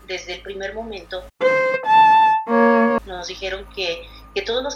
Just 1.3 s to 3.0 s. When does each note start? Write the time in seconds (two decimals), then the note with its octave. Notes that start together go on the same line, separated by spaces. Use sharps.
1.42 C5
1.87 A5
2.48 A#3 C#5